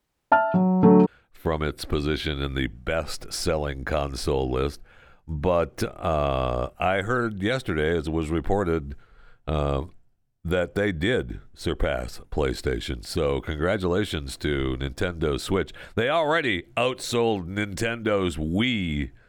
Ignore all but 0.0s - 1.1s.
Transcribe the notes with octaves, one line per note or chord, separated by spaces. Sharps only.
E5 A5 F6
F#3
D3 F#3 A3